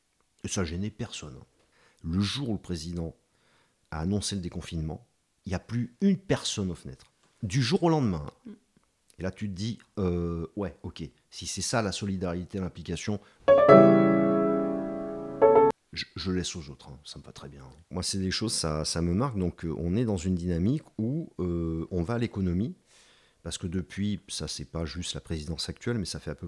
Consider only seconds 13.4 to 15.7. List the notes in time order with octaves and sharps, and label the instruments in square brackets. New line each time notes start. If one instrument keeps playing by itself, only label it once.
[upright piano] C#5
D5
C#3 E3 G3 C#5 E5
A4 C#5
A4